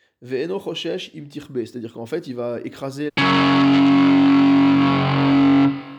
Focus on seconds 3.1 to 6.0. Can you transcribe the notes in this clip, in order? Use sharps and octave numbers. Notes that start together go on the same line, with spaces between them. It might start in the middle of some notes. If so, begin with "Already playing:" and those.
F#2 C#3